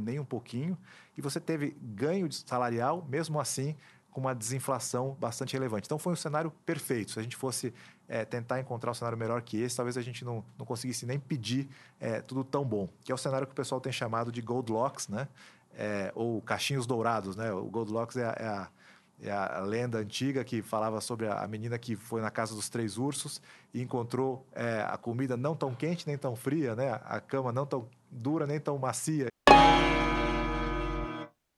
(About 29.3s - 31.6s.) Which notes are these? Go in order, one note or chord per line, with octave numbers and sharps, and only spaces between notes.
F#1 A#2 D#3 E3 C#4 G#5